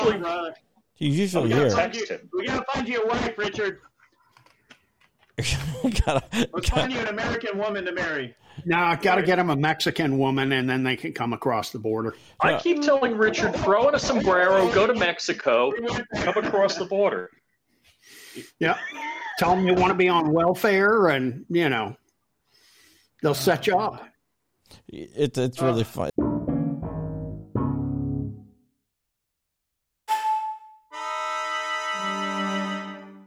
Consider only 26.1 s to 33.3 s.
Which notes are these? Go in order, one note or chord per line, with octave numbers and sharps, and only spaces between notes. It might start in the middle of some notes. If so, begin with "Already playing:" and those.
A#1 D#2 A3 D4
D3 E3 A#3 C#4
G#1 F#2 D#3
C#2 G#2 C#3 B3
A5
D#4 A4 B5
G3 D4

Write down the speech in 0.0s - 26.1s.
usually- brother. He's We usually gotta, here. find you, we gotta find you a wife, Richard. We gotta- Let's find you an American woman to marry. now i got to get him a mexican woman and then they can come across the border I keep telling Richard, throw in a sombrero, go to Mexico, We went there. come across the border. Yeah tell them you want to be on welfare and you know they'll set you up It's it's really fun.